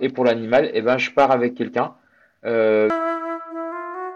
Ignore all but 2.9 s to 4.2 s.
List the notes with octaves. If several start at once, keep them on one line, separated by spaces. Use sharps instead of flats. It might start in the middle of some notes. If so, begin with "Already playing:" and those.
Already playing: E4
E4
F4
F#4